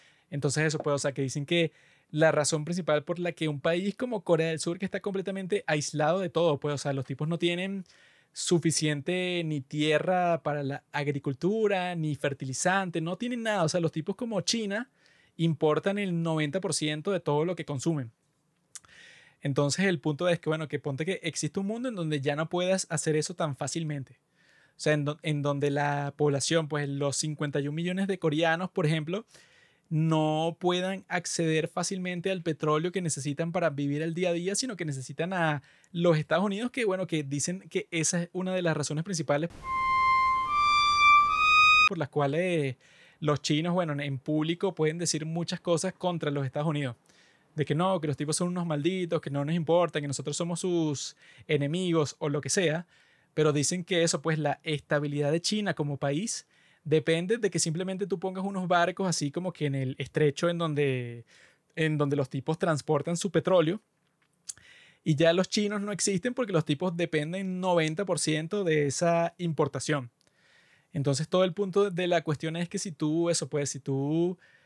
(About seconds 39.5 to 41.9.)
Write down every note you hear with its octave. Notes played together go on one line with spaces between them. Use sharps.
C6
D6
D#6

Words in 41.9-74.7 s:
por las cuales los chinos, bueno, en público pueden decir muchas cosas contra los Estados Unidos de que no, que los tipos son unos malditos, que no nos importa, que nosotros somos sus enemigos o lo que sea, pero dicen que eso, pues la estabilidad de China como país depende de que simplemente tú pongas unos barcos así como que en el estrecho en donde, en donde los tipos transportan su petróleo. Y ya los chinos no existen porque los tipos dependen 90% de esa importación. Entonces todo el punto de la cuestión es que si tú, eso pues, si tú